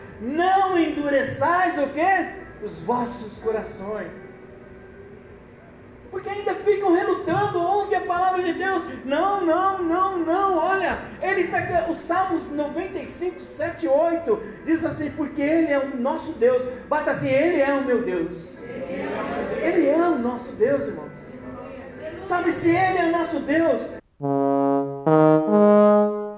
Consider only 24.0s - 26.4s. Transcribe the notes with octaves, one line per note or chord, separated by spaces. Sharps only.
C#3
D#3
G#3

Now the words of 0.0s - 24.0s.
não endureçais o que? Os vossos corações. Porque ainda ficam relutando, ouve a palavra de Deus. Não, não, não, não. Olha, ele está. Os Salmos 95, 7, 8 diz assim: Porque Ele é o nosso Deus. Bata assim: Ele é o meu Deus. Ele é o nosso Deus, irmãos. Sabe, se Ele é o nosso Deus,